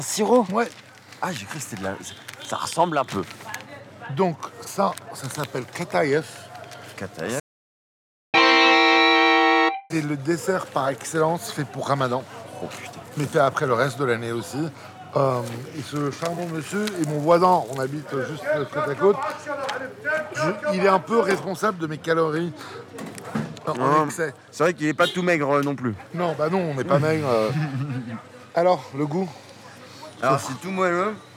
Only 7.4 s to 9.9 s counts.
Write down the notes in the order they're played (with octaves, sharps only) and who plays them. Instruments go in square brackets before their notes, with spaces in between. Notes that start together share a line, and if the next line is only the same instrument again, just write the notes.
[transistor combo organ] E4 A#4 C#6 [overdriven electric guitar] G5 C6